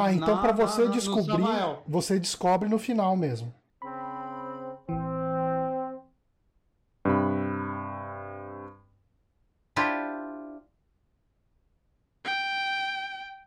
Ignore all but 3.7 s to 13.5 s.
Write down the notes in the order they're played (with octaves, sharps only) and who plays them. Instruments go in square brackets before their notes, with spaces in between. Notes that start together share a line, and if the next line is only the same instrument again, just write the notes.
[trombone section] C#3 C4 [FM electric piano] B5
[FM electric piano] A1 E3 [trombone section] C4
[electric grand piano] G2 C3 B5
[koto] D4 E4 F4 G4 C5
[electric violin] G5